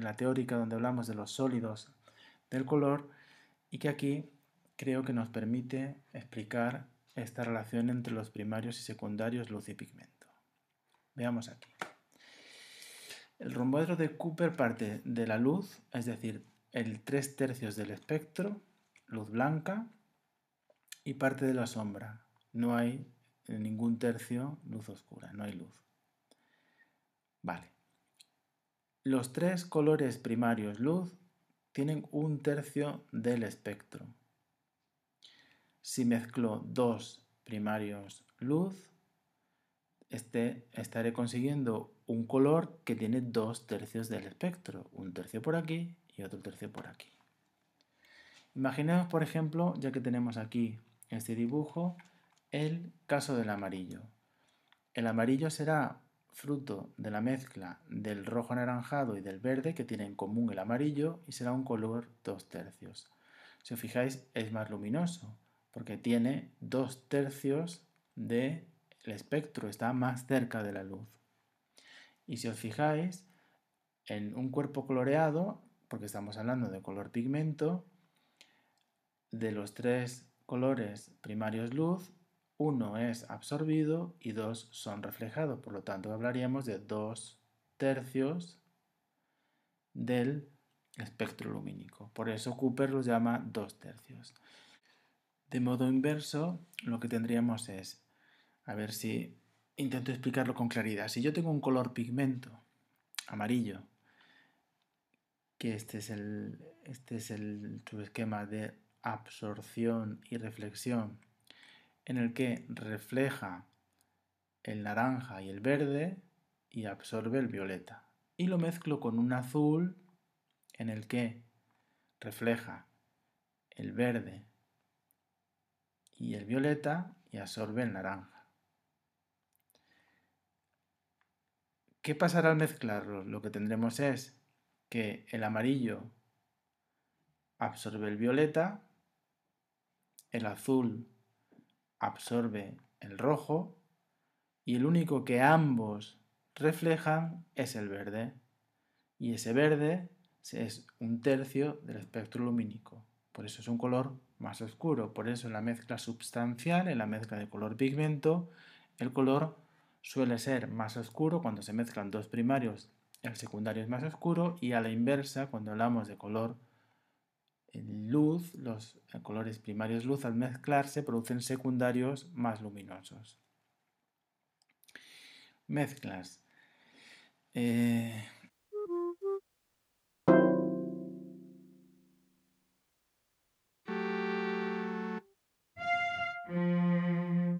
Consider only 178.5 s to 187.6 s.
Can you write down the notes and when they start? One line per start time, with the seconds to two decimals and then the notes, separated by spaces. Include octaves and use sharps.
178.73 G#4
178.88 F4
179.22 G4
180.28 D#3 F#3 C4 E4 F4 C5
183.88 F#3 A3 G4
185.81 F5
186.48 F3